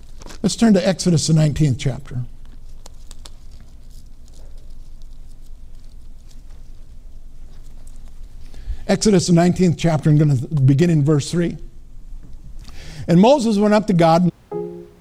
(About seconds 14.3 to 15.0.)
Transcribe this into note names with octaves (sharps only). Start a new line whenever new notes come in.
F3 G#4